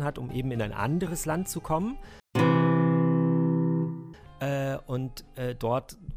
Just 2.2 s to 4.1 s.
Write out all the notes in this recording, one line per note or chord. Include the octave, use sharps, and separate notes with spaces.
C3 E3